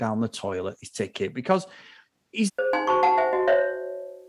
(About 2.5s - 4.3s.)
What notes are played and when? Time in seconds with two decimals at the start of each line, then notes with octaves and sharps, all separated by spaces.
2.58 G#4 C5
2.73 D#4 G#5 C6
2.87 F#4 C5 A5 C#6
3.03 F#4 F#5 A5
3.18 C5 E5 G#5
3.33 F#4 D#5
3.48 C5 C#5 E5